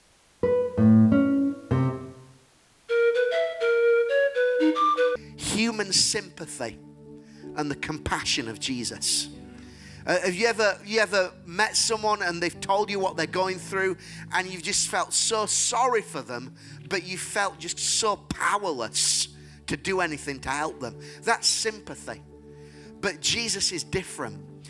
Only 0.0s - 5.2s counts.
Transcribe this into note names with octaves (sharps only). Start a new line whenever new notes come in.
B4
A2
C#4
C3
A#4
B4
E5
A#4
C#5
B4
D#4
D6
B4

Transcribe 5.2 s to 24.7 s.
human sympathy and the compassion of Jesus. Uh, have you ever you ever met someone and they've told you what they're going through and you've just felt so sorry for them, but you felt just so powerless to do anything to help them? That's sympathy. But Jesus is different.